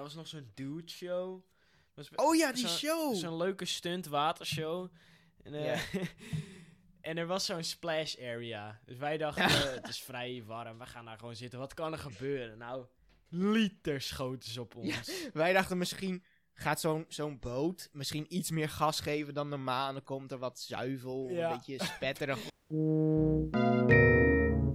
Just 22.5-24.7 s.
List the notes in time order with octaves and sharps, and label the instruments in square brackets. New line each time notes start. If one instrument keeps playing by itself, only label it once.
[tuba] D#3
[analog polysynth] B1
[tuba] B2 [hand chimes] A3 [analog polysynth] F5
[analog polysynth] D#2 A2 C#3 [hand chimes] A#4 A#6 D7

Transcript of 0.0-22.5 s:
was nog zo'n dude show. Oh ja, die show! Zo'n leuke stunt watershow. En, eh, en er was zo'n splash area. Dus wij dachten, het is vrij warm. We gaan daar gewoon zitten. Wat kan er gebeuren? Nou, liters schoten ze op ons. Wij dachten misschien gaat zo'n zo'n boot misschien iets meer gas geven dan normaal. En dan komt er wat zuivel, Ja. een beetje spetterig